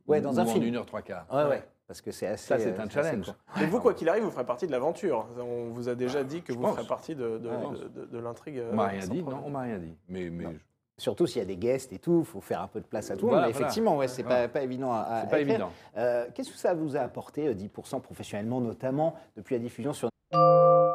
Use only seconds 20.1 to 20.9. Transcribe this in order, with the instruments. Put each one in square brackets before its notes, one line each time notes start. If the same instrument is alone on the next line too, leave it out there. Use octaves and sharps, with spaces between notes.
[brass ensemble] D#3 C5 [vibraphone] F5 D6